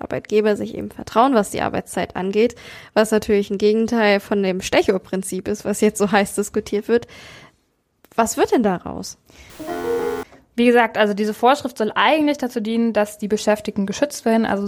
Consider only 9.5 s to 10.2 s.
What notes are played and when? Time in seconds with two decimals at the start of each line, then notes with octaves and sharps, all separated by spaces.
9.59 D#4
9.68 F2 F4
9.83 A#4
9.99 G#4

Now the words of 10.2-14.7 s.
Wie gesagt, also diese Vorschrift soll eigentlich dazu dienen, dass die Beschäftigten geschützt werden, also